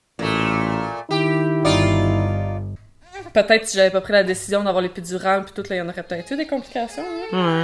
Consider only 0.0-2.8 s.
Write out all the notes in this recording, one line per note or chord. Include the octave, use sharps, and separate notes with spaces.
A1 A#2 A3
D#3 E4 G4
G1 D#4 F4 D5